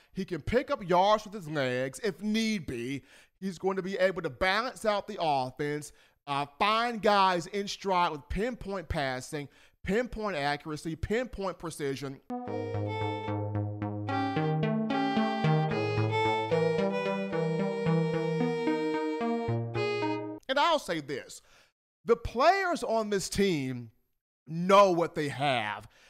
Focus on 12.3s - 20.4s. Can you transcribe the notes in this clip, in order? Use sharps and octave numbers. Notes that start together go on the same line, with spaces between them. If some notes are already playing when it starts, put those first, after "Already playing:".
Already playing: B3
G#2 A#4
G#2
A4
G#2
G#2
G#2
G#2
C#4 G4
D#3
A3
C#4 G4
A3
D#3
A2 G#4
A2
A4
A2
E3 A#4
G3
B4
G3
E3 A#4
G3
E3
E3
B3
D#4
D#4
A#3
A#2
A#2 G#4
D#4